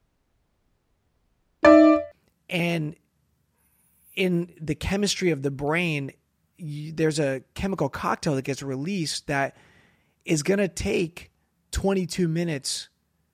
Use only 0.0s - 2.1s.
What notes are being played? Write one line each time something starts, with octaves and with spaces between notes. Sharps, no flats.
D#4 D5 E5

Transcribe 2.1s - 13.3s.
and in the chemistry of the brain, you, there's a chemical cocktail that gets released that is going to take 22 minutes